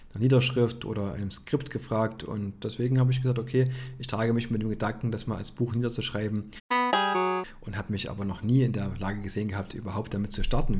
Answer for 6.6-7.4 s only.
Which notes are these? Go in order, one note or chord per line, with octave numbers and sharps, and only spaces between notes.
B3
G3 G#4
F#3